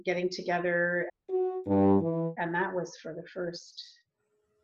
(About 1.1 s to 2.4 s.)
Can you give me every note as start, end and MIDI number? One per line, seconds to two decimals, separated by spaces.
1.29 1.57 66
1.67 1.96 43
2.01 2.27 52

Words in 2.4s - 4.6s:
And that was for the first